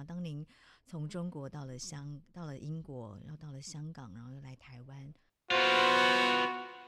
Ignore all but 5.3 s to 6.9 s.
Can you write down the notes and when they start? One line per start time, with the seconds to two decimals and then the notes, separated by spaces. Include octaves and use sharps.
5.51 B3 F4 F#4 C5